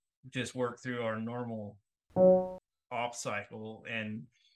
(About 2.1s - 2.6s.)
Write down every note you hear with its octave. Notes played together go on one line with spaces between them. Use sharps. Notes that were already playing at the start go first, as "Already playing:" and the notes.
F#3